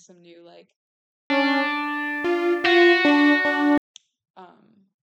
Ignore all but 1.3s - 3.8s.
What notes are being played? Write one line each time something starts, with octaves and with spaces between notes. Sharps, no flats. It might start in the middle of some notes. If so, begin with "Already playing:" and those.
Already playing: C#4 D4
F4
F4 F#4
D4
D4